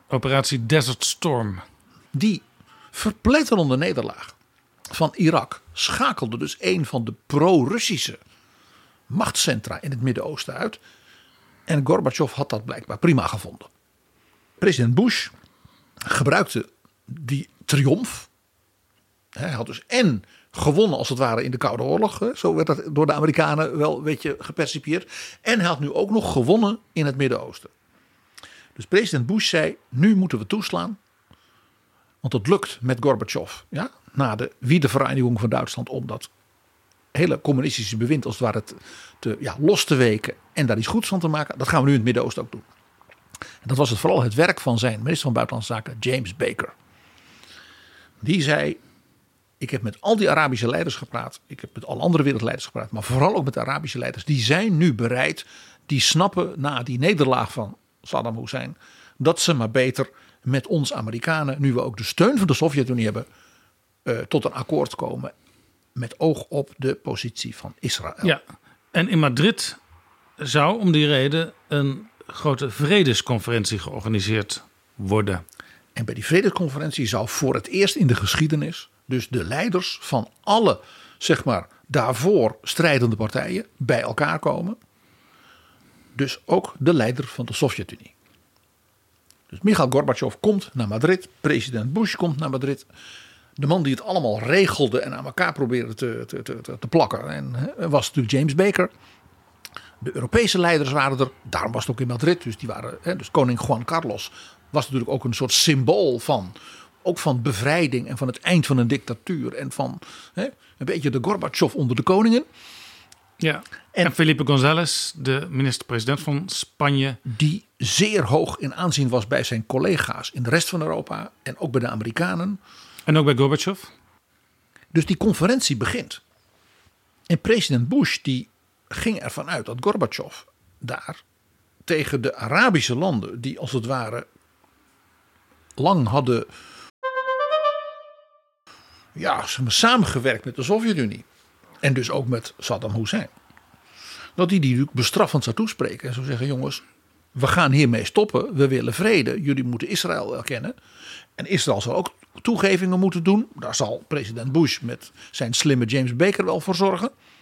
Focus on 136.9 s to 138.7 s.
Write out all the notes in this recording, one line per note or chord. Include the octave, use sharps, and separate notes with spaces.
C5
C5
C5
D5
D#5
D5